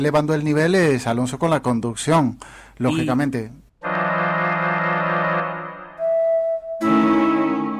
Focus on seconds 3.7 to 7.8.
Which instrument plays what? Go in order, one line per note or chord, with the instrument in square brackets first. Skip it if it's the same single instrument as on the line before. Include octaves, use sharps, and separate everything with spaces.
[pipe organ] E3 F#3 D4 F4 C5 D#5
[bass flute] E5
[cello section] D#3 C#4 [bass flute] A3 [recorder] E4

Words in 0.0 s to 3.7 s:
elevando el nivel es Alonso con la conducción, lógicamente.